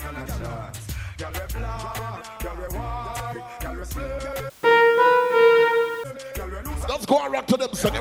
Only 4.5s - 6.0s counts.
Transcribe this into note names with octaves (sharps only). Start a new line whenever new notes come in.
A#4
B4
A#4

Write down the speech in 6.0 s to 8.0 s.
girl we loose. Let's go and rock to them, son.